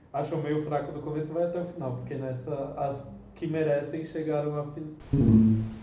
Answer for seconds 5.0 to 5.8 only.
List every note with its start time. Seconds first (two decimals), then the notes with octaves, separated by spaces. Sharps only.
5.13 C#3
5.20 A#2
5.28 A2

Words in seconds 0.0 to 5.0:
achou meio fraco do começo, vai até o final, porque nessa. As que merecem chegaram, a,